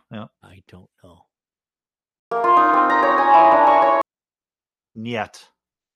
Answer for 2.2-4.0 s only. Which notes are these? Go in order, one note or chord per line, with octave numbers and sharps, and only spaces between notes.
A#3
F4
D#4
C4
A#5
C#5
G#5
E4
D4
C#6
C#5